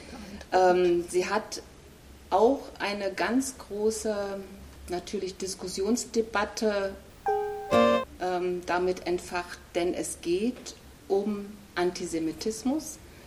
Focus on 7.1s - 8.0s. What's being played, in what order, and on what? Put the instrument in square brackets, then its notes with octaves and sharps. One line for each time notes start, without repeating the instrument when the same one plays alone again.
[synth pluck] G#4 G5
[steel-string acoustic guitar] F#2 A#3 F4 [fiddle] C5 [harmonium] D5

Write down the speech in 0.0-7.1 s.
Ähm, sie hat auch eine ganz große, natürlich Diskussionsdebatte